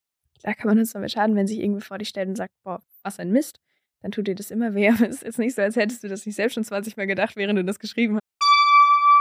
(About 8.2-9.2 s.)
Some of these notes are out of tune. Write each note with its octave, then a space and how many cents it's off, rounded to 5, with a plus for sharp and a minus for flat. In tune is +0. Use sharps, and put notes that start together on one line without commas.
D6 -20